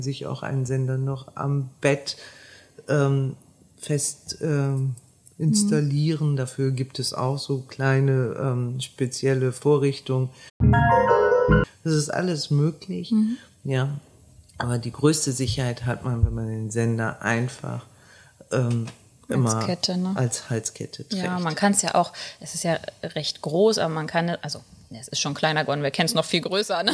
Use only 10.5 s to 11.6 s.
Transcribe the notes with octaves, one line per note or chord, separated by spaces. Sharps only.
D#2 A#2 C#3 G#3
F5 A#5 F6 G#6
B4 C5 A#5 C6
G#4 A#4 B4 D5 E6 F#6
B4 C5
A#1 D#3 G#3 C6 F6 F#6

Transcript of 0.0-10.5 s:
sich auch einen Sender noch am Bett ähm, fest ähm, installieren. Mhm. Dafür gibt es auch so kleine ähm, spezielle Vorrichtungen.